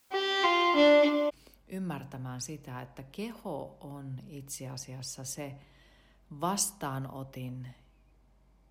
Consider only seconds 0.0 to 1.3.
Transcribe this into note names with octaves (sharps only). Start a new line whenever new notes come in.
G4
F4
D4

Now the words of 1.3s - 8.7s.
ymmärtämään sitä, että keho on itse asiassa se vastaanotin,